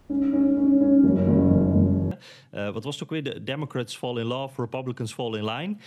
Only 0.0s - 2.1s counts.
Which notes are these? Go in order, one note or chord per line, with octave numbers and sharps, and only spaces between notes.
C#4
C#4
C#4
C#4
F#1
F#1
F#1
F#1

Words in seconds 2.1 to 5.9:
Uh, wat was het ook weer? De Democrats fall in love, Republicans fall in line.